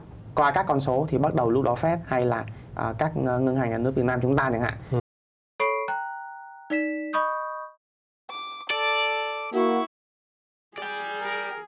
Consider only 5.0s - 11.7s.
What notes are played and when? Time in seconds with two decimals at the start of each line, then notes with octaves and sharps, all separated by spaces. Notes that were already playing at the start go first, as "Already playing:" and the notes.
5.60 A4 C#5 B5 C#6 C7 D7
5.88 G5 A#5 F#6
6.70 D#4 D5 B6 E7
7.13 D#5 B5 C#6 D#6 G6
8.30 D6
8.71 A4 D5
9.53 A#3 E4 F#4 C#6
10.78 G#4 D5 G5
11.20 A#4